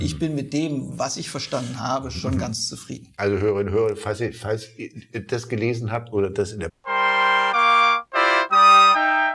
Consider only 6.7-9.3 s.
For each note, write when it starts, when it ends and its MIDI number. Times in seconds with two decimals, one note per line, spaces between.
6.87 7.50 55
6.87 7.50 70
6.87 7.50 72
6.87 7.50 79
6.87 7.50 84
7.53 7.97 58
7.53 7.97 77
7.53 7.97 79
7.53 7.97 85
7.53 7.97 86
8.14 8.41 64
8.14 8.41 65
8.14 8.41 67
8.14 8.41 72
8.14 8.41 74
8.14 8.41 76
8.51 8.93 55
8.51 8.93 67
8.51 8.93 87
8.95 9.32 63
8.95 9.32 76
8.95 9.32 79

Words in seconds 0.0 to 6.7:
Ich bin mit dem, was ich verstanden habe, schon ganz zufrieden. Also Hörerinnen und Hörer, falls ihr, falls ihr das gelesen habt oder das in der